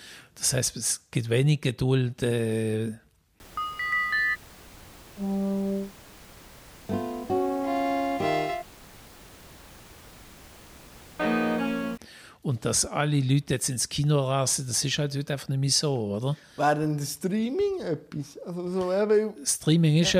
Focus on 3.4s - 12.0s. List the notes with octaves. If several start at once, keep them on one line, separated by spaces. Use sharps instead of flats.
D#6
B6
B6
A6
G3
A3 B3 F4
C#4 F#4
F4
D#3 F4 G4 E5
C#3 F3 A#3 B3 D#4
C#4